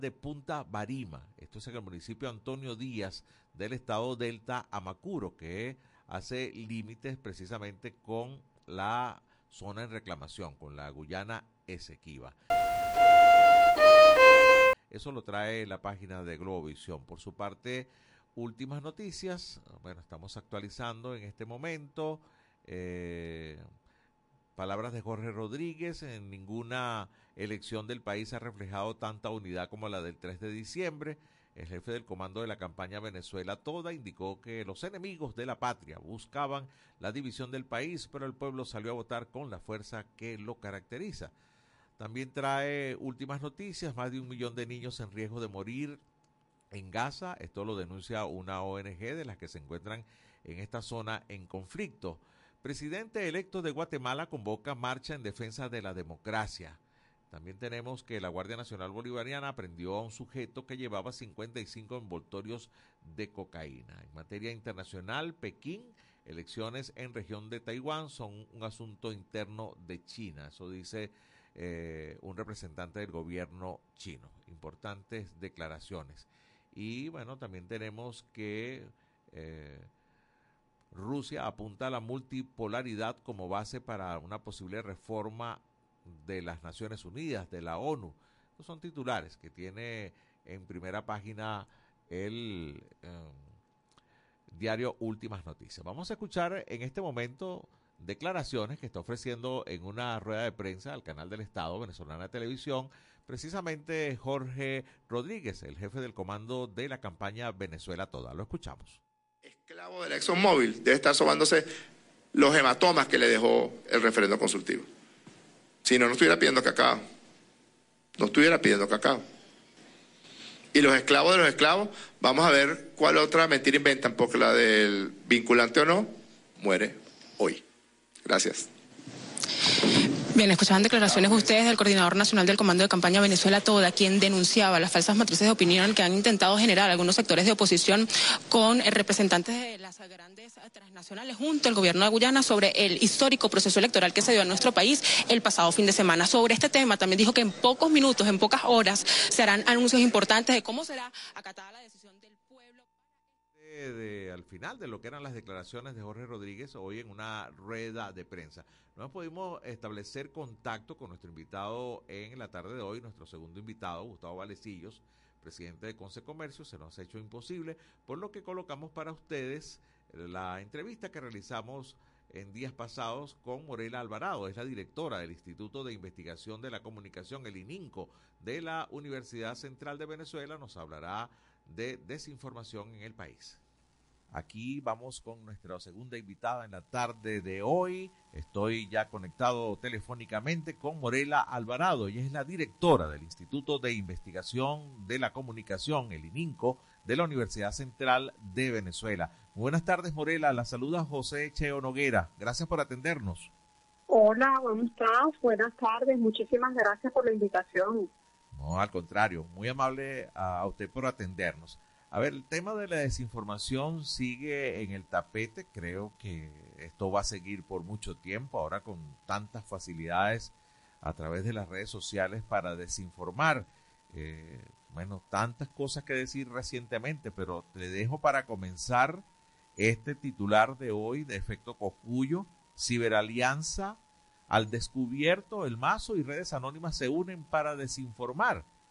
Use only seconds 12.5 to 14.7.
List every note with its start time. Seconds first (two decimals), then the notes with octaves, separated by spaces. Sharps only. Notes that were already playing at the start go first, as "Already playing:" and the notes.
Already playing: F5
12.97 F5
13.77 D#5
14.19 C5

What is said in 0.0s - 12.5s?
de Punta Barima. Esto es en el municipio Antonio Díaz del estado Delta Amacuro, que hace límites precisamente con la zona en reclamación, con la Guyana Esequiba.